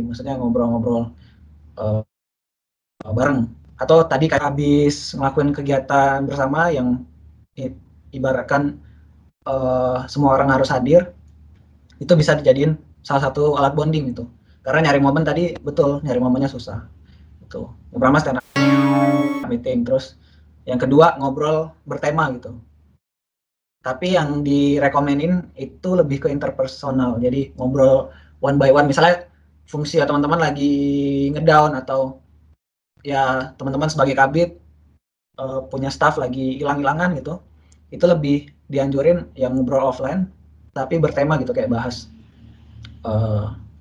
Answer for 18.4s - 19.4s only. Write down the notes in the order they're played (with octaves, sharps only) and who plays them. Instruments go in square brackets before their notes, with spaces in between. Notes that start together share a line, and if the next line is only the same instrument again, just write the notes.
[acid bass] C#3 [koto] C#4 [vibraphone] D4 D5 [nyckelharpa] A4 C#6